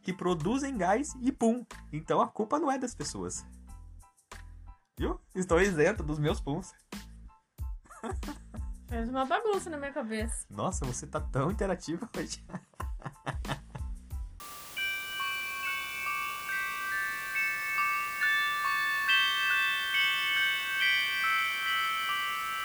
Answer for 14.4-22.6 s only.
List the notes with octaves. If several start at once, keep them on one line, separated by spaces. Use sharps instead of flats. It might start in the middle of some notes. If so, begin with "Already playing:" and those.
Already playing: D6
G6 D7 F#7
C#6
F#6 C#7 E7
D6
G6 B6
A6
C#7 E7
D6
F#6 A6
C#6
G6 B6 E7 G7
F#6
C#7 F#7
G6
B6 D7 G7
E6
B6 F#7
D6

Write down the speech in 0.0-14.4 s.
que produzem gás e pum. Então a culpa não é das pessoas. Viu? Estou isento dos meus puns. Fez uma bagunça na minha cabeça. Nossa, você tá tão interativo hoje.